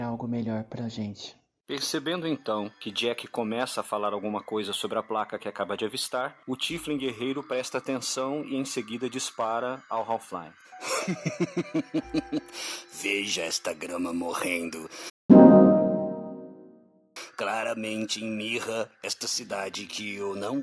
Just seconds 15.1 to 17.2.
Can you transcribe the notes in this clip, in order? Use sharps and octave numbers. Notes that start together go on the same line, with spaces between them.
F#3 G3 A#3 C4 D#4